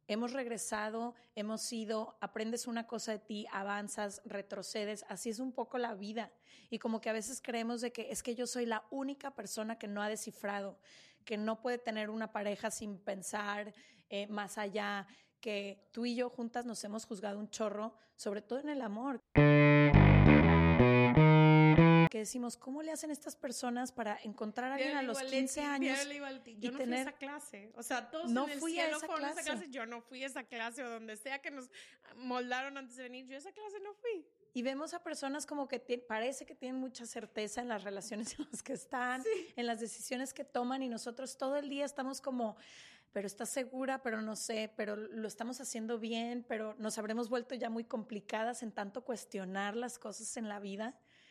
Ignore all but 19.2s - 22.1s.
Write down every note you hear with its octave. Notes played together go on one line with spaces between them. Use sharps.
D3
G1
D2
E2
B2
D#3
E3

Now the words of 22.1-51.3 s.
que decimos, ¿cómo le hacen estas personas para encontrar a alguien a los 15 años? Yo no fui a esa clase. O sea, todos no en el fui cielo a esa fueron clase. a esa clase. Yo no fui a esa clase o donde sea que nos moldaron antes de venir. Yo a esa clase no fui. Y vemos a personas como que parece que tienen mucha certeza en las relaciones en las que están, en las decisiones que toman y nosotros todo el día estamos como, pero estás segura, pero no sé, pero lo estamos haciendo bien, pero nos habremos vuelto ya muy complicadas en tanto cuestionar las cosas en la vida.